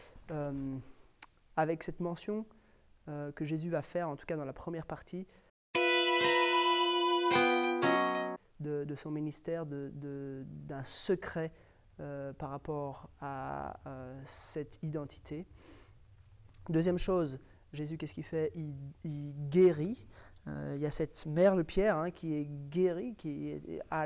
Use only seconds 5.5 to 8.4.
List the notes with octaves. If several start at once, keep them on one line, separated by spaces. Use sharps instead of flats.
F4 B4 E5
C5 A#5
B3 C5 G5
F#3 C#4 D#5